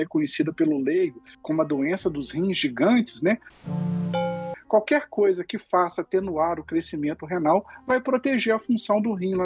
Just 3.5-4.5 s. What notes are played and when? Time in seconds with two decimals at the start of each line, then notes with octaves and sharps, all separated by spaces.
3.63 A2 D3 F3
4.14 C5 G#5